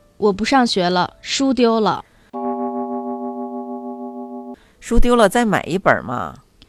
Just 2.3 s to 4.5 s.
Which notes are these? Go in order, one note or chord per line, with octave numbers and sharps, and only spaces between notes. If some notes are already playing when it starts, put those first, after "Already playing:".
B3 G4 D5 F5 G#5 C#6